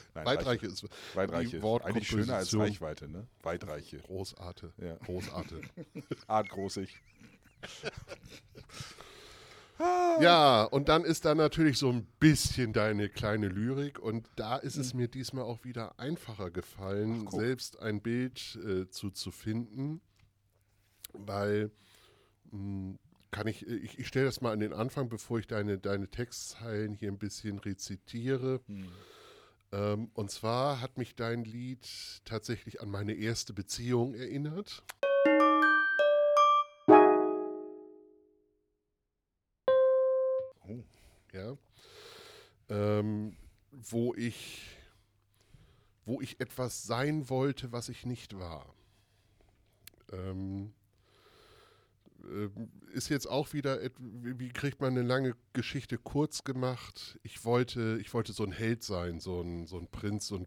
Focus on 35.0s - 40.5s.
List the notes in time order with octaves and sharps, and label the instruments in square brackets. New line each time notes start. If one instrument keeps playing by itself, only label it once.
[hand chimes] C#5
D#4
D6
G6
D5
D6
[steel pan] D#4 F#4 G#4 D#5 E5 G#5
[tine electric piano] C5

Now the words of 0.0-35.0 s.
Nein, Weitreiche ist Weitreiche. Eigentlich schöner als. Reichweite, ne? Weitreiche. Großarte. Ja. Großarte. Artgroßig. Ja, und dann ist da natürlich so ein bisschen deine kleine Lyrik und da ist es mir diesmal auch wieder einfacher gefallen, Ach, selbst ein Bild äh, zu, zu finden, weil mh, kann ich, ich, ich stelle das mal an den Anfang, bevor ich deine, deine Textzeilen hier ein bisschen rezitiere. Ähm, und zwar hat mich dein Lied tatsächlich an meine erste Beziehung erinnert.